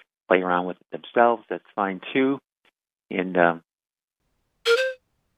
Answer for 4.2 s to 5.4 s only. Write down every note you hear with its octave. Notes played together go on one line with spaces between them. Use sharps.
A#4
C5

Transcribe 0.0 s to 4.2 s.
play around with it themselves. That's fine too. And um,